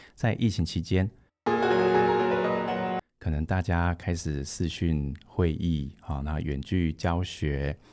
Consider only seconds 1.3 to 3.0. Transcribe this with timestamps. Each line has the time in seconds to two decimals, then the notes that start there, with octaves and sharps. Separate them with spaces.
1.46 A#2 G#4
1.63 F#4
1.70 F#3
1.79 G#4
1.94 A#2 G#4
2.07 A#4
2.20 F#3 A#4
2.31 B4
2.44 A#2 D#5
2.68 F#3 F#5